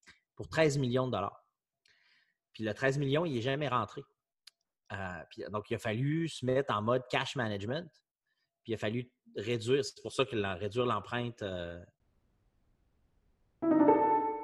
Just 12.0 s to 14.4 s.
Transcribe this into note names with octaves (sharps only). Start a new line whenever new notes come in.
E4
D#4
D4
A4